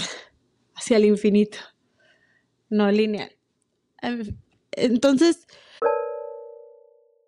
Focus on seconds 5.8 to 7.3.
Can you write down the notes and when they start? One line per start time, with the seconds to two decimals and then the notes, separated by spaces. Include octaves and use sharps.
5.82 A#4 B4 C#5 D5 A5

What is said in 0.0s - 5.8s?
hacia el infinito, no lineal. Entonces,